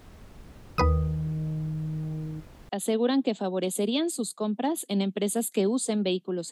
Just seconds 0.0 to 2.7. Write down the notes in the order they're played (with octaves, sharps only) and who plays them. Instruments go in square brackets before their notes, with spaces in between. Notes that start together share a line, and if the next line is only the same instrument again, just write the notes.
[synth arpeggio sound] D#2 B4 D#6 [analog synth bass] D#3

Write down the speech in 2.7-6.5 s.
aseguran que favorecerían sus compras en empresas que usen vehículos